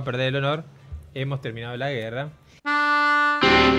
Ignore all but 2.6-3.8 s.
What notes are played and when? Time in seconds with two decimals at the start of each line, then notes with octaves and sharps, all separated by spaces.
2.66 D4
3.43 D1 C4 D4 G4